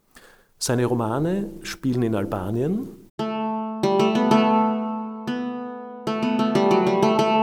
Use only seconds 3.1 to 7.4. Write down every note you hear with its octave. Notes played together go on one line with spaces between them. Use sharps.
A3
G3
A3
B3
A3
B3
A3
B3
A3
G3
F#3
G3
A3
A3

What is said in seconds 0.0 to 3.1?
Seine Romane spielen in Albanien,